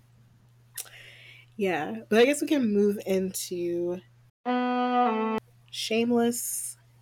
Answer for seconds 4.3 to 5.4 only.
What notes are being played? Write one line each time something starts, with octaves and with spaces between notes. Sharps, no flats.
B3
A3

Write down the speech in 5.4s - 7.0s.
shameless